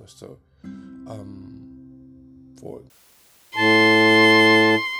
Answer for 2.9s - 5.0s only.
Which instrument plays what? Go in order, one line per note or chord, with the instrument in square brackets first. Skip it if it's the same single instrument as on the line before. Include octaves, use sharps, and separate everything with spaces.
[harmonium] A2 A5 [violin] C6